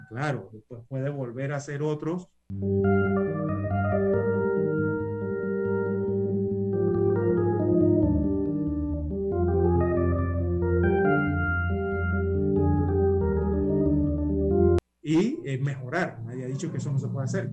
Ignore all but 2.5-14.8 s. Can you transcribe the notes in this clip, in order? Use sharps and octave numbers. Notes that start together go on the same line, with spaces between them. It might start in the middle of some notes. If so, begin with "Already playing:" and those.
Already playing: G2
G3
G2 F5
G3
D5
D#3
G2 D#5
G2 F5
D#5
G3 D5
G#2 A#4
G3
D#3
G#2
G#2
G3
G3
G#2
G3
G#2
G3
G#2
F3 G4
G#2 G4
F3 A#4
G#2 G#4
F3 D#4
G#2 D#4
D#2 D4
G3
D#3
D#2
D#2
G3
F2 F4
G4
F3
G#4
C3
D#5
F2 D5
F2 D5
F3
F2 A#4
G3 G5
D3 F5
F2
F2
G3
F2
G3
D3
F2 G#4
F2
G4
G3
D#2 A#4
G#4
G3
D4
D3
D#4
D#2 D4
D#2
D4
G3
F2 F4